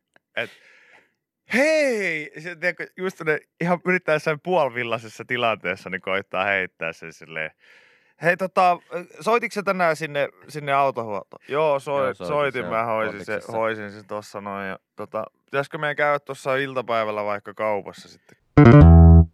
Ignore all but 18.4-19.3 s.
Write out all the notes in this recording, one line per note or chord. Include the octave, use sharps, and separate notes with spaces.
D3
A#2
D3
E2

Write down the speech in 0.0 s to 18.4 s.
että hei! Se, tiedätkö, just ne, ihan yrittää jossain puolivillaisessa tilanteessa niin koittaa heittää sen silleen. Hei tota, soititko tänään sinne, sinne autohuoltoon? Joo, soit, Joo, soitin, soitin, se mä hoisin, se, hoisin sen tossa noin. Ja, tota, pitäisikö meidän käydä tuossa iltapäivällä vaikka kaupassa sitten?